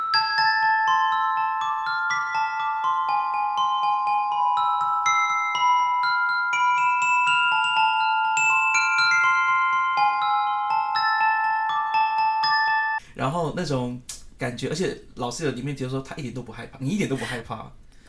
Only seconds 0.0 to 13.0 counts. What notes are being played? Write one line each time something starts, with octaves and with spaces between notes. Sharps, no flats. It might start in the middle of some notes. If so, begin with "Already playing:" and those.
Already playing: E6
A5 G#6
A5 A6
A5
C6
E6
A5
D6
F6
D6 B6
A5
D6
C6
G#5
G#5
C6
G#5
G#5
B5
E6
E6
E6 C7
E6
B5
B5
F6
F6
B5 D7
B5 E7
B5 E7
F6 F7
A5
F7
A5
F6
A5
E7
C6
F6 D7
F6
C7
C6
C6
C6
G#5
E6
C6
A5
E6 A6
A5
A5
D6
A5
A5
D6 A6
A5